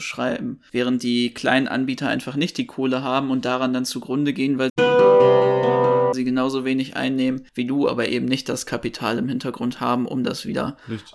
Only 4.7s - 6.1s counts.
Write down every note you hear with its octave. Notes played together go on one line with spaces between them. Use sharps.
B3 B4
G3
C3
C3
B3
G3